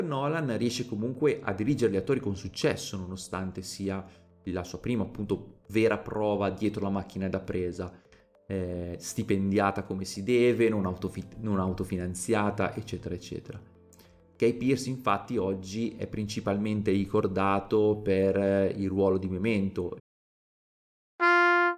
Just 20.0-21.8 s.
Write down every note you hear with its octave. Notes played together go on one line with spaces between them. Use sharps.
F4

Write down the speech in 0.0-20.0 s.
Nolan riesce comunque a dirigere gli attori con successo, nonostante sia la sua prima appunto vera prova dietro la macchina da presa, eh, stipendiata come si deve, non, autofi- non autofinanziata, eccetera, eccetera. Guy Pierce infatti oggi è principalmente ricordato per il ruolo di Memento,